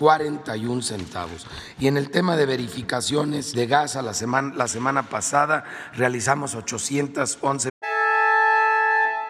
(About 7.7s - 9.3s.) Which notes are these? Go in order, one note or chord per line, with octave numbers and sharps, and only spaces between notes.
A4 E5 G#5 A5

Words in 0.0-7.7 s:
41 centavos. Y en el tema de verificaciones de gas a la semana, la semana pasada realizamos 811